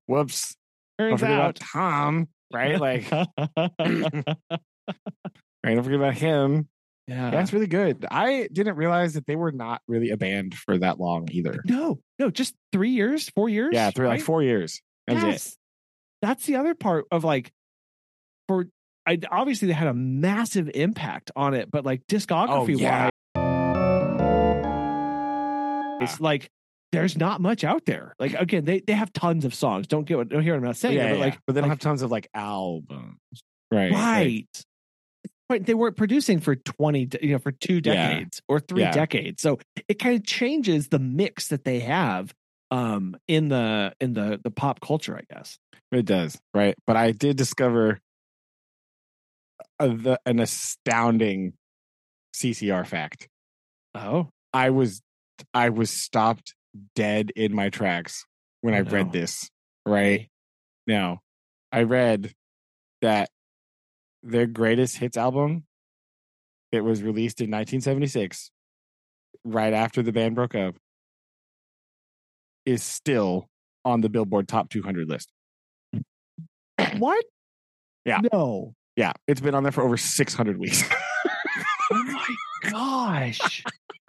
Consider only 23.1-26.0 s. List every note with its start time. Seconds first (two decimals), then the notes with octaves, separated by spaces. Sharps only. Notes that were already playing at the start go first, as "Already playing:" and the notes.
23.35 F2 C3 D5 D#5 A5
23.75 F#3 C#5 D5 E6
24.01 D3 A#3
24.19 D2 F3 A3 A4 B4 F5
24.64 D4 G#5